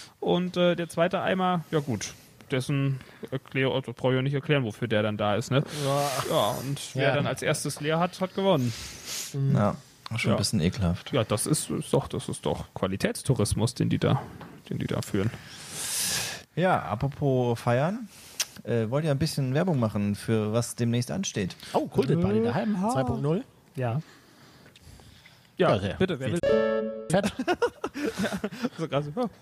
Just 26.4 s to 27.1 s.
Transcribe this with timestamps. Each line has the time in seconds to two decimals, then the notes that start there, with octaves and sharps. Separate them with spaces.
26.43 C#5
26.46 D5
26.49 A4
26.52 A3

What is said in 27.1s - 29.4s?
fett. So krass,